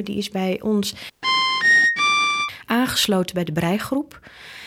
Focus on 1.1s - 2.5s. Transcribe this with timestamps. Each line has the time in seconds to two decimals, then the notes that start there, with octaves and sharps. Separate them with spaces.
1.24 C6
1.63 A#6
1.98 D6